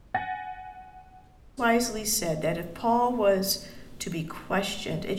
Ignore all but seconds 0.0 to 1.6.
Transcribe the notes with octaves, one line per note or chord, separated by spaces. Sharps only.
F#5 G#5 A6 A#6